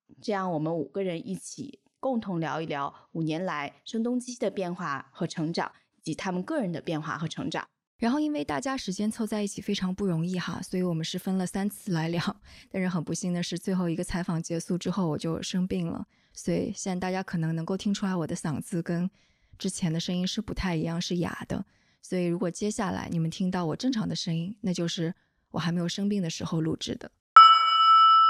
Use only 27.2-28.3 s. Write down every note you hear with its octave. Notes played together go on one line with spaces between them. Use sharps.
E6